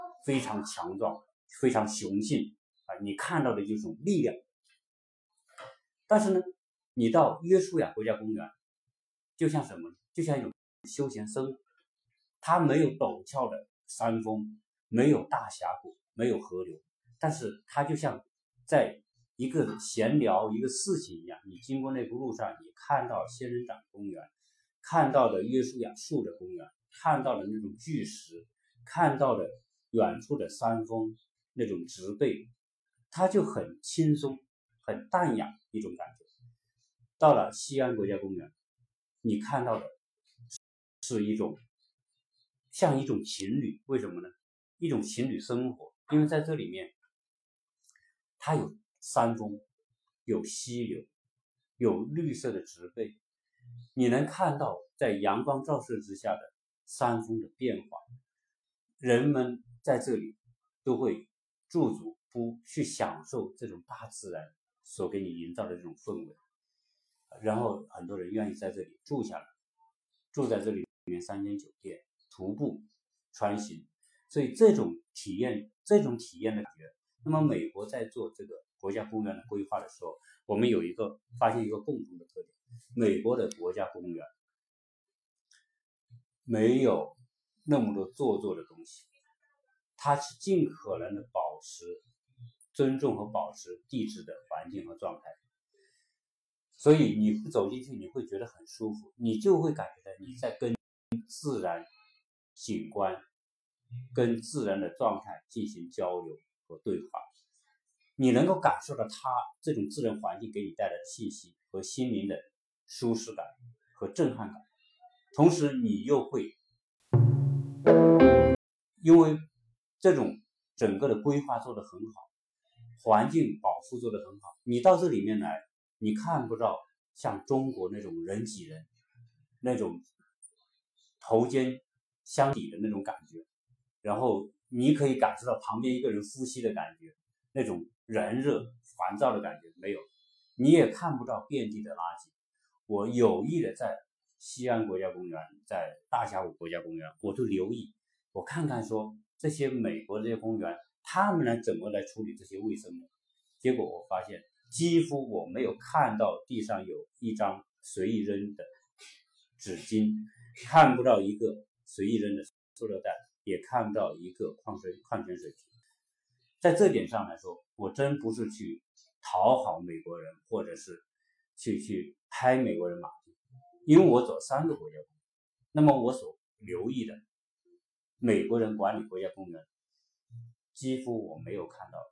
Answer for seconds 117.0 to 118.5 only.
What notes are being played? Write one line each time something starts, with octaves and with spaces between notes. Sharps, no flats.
A#2 C#3
E3 A#3 G#4 B4 C#5
A#1 D#2 A#3 C4 G4